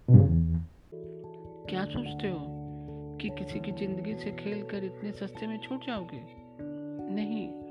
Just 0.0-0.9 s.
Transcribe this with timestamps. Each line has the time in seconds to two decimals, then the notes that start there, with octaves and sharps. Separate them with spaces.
0.08 B2
0.14 G2
0.20 C#3
0.25 E2